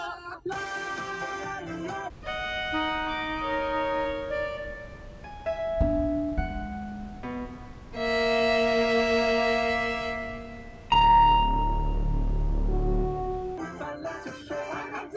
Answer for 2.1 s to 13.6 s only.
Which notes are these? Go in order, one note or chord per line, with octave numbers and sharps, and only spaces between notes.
D#5 F#5
D#4
D6
A#4 C#5
D5
G#5
E5 G#5
D4
G#3 F#5
B2
A#3 E5
D1 A#5
F#4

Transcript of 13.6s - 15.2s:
烦了就睡，啦